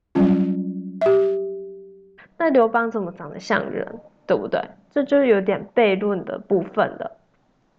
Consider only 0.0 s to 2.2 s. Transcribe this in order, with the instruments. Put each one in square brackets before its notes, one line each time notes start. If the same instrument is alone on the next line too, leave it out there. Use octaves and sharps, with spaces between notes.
[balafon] F#3 G3 C#4 F4
G4 E5